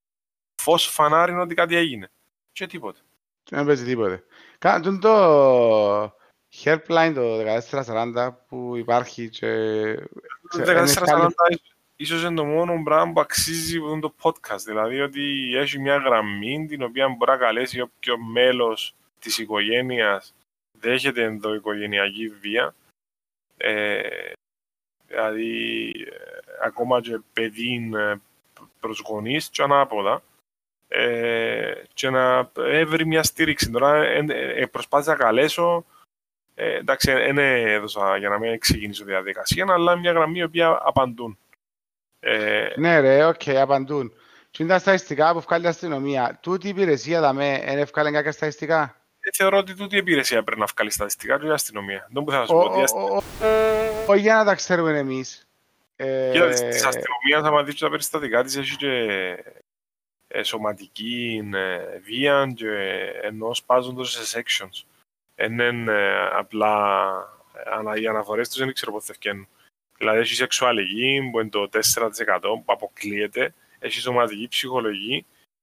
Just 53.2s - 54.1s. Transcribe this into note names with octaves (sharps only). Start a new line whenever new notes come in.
A3